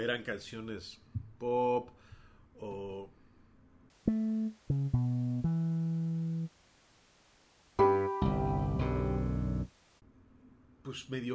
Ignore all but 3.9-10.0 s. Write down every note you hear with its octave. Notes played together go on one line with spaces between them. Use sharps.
A3
C#3
B2
E3
G2 G4 B5
G1 C2
B1 F#2 D3